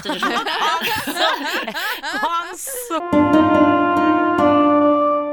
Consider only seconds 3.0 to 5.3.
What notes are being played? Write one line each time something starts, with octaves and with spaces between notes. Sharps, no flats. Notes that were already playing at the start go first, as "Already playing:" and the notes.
Already playing: F4
D4
D#4
D4
D#4
D4 D5
D5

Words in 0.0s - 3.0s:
这就是光速。